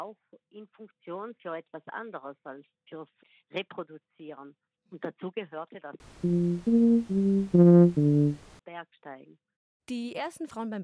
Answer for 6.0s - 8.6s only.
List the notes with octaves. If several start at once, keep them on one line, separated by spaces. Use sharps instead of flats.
F3
A#3
G3
F3
D3